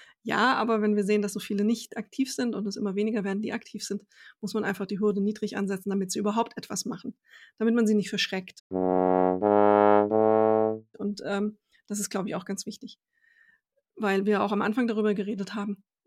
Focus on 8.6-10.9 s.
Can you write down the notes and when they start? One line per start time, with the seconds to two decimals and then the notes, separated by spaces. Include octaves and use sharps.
8.73 F#2
9.42 G#2
10.11 A2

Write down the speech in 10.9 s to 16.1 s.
Und ähm, das ist, glaube ich, auch ganz wichtig, weil wir auch am Anfang darüber geredet haben,